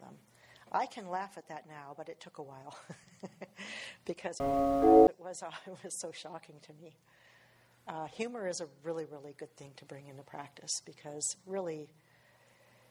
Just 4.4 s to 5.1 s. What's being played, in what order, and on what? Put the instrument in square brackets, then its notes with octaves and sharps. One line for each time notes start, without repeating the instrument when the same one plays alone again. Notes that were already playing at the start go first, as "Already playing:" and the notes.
Already playing: [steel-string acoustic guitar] C#3
[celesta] E4 A4 C#5 F#5